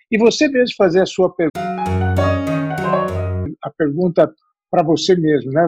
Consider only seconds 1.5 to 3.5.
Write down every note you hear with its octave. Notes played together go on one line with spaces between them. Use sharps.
F#3 F5
G#5
F#2
F#5
C#4 C#5
D#5
D#3 D#5
F#5
F#3
C5
C#5
F#2
D#5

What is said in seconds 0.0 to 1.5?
e você mesmo fazer a sua